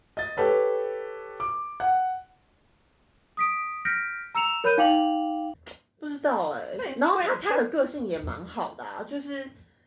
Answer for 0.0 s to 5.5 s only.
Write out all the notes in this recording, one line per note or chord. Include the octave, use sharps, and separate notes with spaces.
D#5 A6
G4 A4 B4 C#5
D6
F#5
D#6 B6 D7
F6 G6 A#6 B6 C#7 D7
A#5 E6 C#7 E7 F7
A#4 C#5 B5 F#6 G6 D#7
D#4 F5 G5 D6 F7 F#7